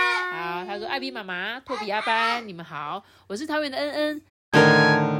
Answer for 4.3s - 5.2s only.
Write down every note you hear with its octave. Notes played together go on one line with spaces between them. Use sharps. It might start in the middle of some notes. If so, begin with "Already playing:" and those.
A2 D3 D#3 A#4 G#5 C6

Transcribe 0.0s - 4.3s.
他说艾比妈妈、托比阿班，你们好，我是桃园的恩恩。